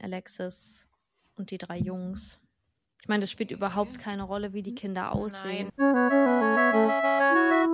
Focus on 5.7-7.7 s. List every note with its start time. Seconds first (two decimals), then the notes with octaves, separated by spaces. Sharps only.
5.79 C#4 C#5
5.94 B3 C#5
6.10 C#4 E5
6.25 B3 C#4
6.41 A3 C#5
6.56 B3 E5
6.72 A3 C#4
6.88 E5
7.03 C#4
7.20 C#5
7.30 E4 F#4
7.50 E5